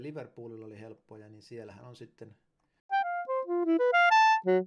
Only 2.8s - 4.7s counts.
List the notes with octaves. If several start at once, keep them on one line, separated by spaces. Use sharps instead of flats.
G5
F5
C5
F4
E4
B4
F5
A5
F#3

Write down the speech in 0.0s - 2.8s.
Liverpoolilla oli helppoja, niin siellähän on sitten